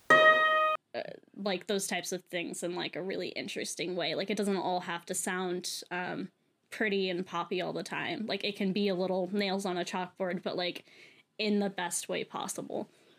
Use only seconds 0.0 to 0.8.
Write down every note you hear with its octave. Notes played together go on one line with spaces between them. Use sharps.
D#5